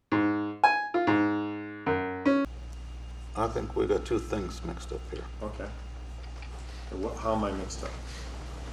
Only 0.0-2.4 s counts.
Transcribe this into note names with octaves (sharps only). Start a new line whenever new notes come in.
G#2
G#5
F4
G#2
F#2
C#4